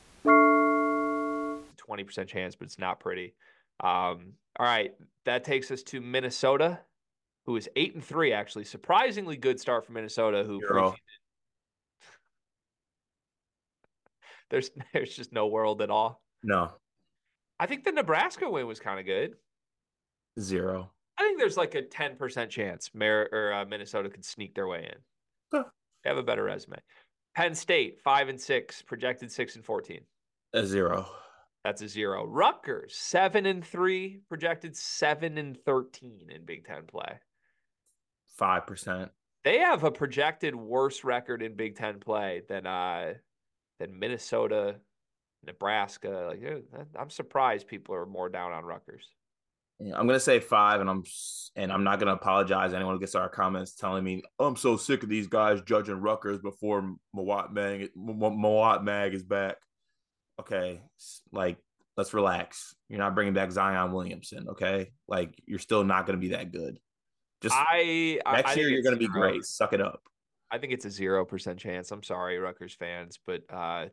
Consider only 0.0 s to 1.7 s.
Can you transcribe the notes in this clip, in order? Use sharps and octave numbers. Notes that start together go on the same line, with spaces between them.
D4 A4 E5 C#6 F6 C7